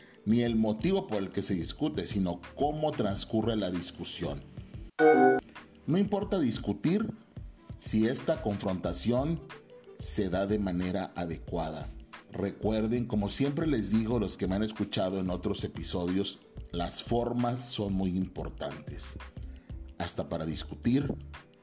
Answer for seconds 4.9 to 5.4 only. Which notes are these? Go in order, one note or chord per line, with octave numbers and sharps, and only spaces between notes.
D#3 F#5
C3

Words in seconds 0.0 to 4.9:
ni el motivo por el que se discute, sino cómo transcurre la discusión.